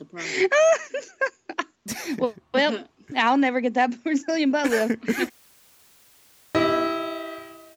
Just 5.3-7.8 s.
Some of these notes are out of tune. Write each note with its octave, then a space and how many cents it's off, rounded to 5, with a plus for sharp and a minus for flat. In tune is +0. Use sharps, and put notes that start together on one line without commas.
E4 +0 G4 +0 D#5 +35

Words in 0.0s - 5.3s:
problem. well, well, I'll never get that Brazilian butt lift.